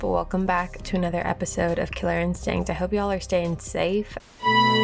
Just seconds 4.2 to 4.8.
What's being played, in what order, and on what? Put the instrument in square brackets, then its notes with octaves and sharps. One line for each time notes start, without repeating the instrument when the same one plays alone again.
[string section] B2 A3 B5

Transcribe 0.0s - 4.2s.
Welcome back to another episode of Killer Instinct. I hope y'all are staying safe.